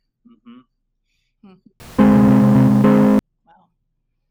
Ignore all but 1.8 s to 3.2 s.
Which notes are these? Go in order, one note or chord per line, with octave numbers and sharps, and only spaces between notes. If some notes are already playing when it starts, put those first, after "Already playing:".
D2 G#3 C4
C3
C3
C3
C3
C3
D3 G#3 C4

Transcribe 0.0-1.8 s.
Mm-hmm. Hmm.